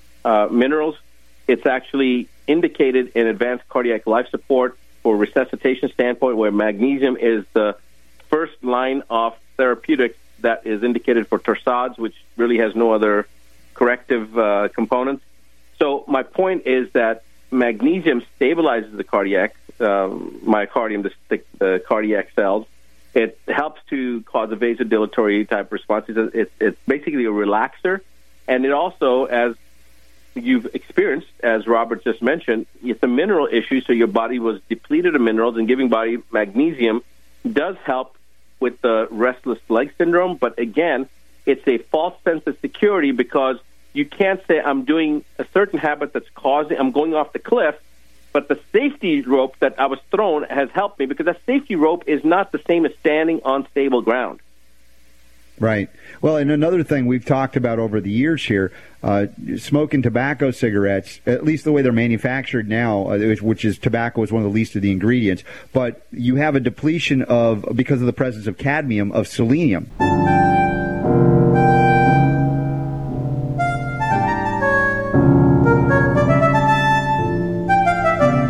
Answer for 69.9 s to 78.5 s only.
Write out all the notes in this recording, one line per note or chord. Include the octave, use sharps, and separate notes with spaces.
G2 D3 F3 C#4 A5
G5
F1 E2 D3 F3 A#3
G5
C#2 C#3 E3
F1 F2 D3
F5
A5
A2 G3 D4 G4 G5
A#5
A5
C#5
E1 D2 C#3 F3 C#4
A#4
C#5
F2 C#3 G3 D5
E5
E5
A5
A5
A#1 A2 F3 A3 D4
G5
F5
E5
E1 E2 C#3 D5